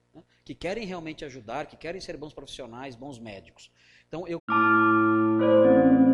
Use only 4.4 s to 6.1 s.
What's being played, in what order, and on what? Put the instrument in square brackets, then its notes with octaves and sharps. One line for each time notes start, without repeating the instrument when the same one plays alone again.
[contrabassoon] A2 [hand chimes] A5 D6 F6
[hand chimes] A3 C5 D5
[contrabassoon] A1 [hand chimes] C4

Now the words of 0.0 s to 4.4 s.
né? que querem realmente ajudar, que querem ser bons profissionais, bons médicos. Então, eu